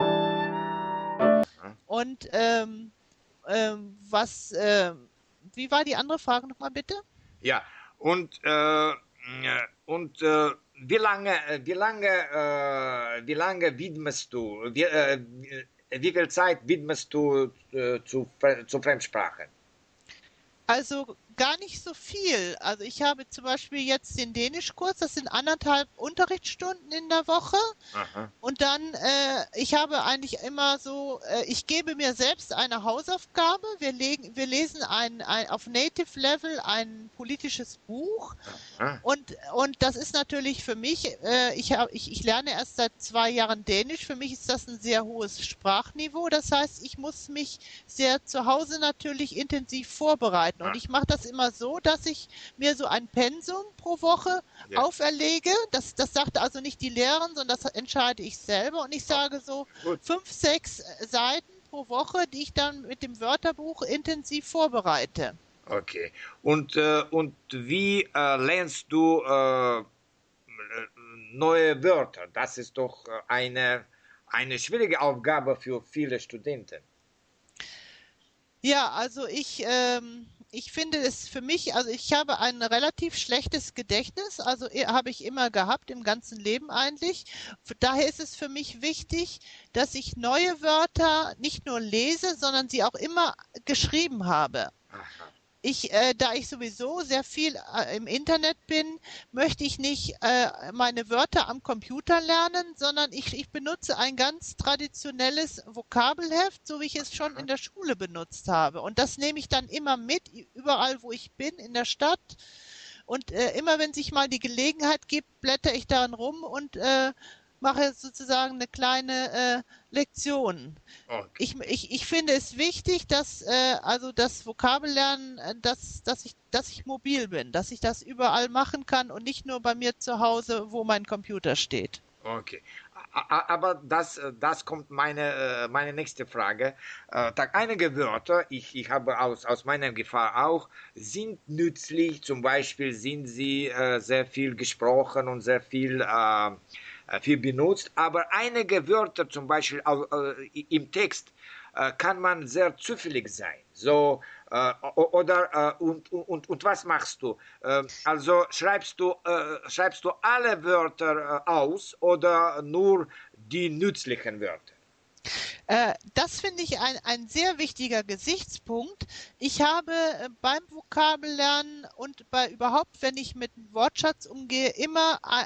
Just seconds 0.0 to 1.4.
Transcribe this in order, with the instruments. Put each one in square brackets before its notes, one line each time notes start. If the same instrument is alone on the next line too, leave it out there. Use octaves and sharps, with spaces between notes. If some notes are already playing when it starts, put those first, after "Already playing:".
Already playing: [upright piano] E3 G3 D4 A4 [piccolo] A5
[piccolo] A#5
[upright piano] A3 D4 A4 D5